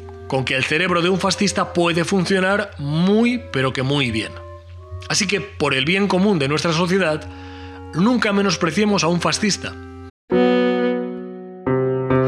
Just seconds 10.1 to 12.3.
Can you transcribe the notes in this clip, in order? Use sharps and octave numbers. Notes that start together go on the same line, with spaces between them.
F#3 B3
C3
C3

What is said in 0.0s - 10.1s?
con que el cerebro de un fascista puede funcionar muy, pero que muy bien. Así que, por el bien común de nuestra sociedad, nunca menospreciemos a un fascista,